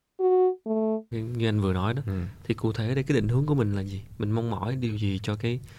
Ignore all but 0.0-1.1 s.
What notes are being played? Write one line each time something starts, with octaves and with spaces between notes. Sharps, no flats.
F#4
A3